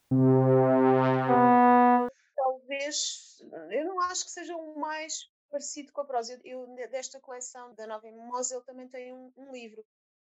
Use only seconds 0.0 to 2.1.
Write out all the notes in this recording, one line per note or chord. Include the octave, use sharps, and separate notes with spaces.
C3
B3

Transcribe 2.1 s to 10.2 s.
Talvez, eu não acho que seja o mais parecido com a prosa. Eu, eu, desta coleção da Nova Mimosa, ele também tem um, um livro.